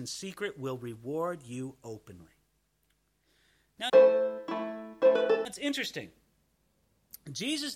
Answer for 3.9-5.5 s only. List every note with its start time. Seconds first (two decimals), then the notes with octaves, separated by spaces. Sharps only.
3.93 A3 E4 C5
4.48 A3 E4
5.02 E4 C5
5.05 A3
5.15 B4
5.29 A4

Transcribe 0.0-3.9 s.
in secret will reward you openly. Now